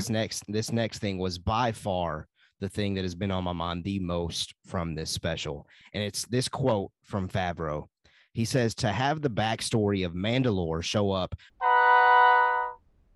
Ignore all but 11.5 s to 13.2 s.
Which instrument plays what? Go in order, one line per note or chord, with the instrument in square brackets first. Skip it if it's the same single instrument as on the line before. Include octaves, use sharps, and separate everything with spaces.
[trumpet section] F#4 B4 D#5 F#5 A#5 B5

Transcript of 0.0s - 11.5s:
This next this next thing was by far the thing that has been on my mind the most from this special. And it's this quote from Favreau. He says to have the backstory of Mandalore show up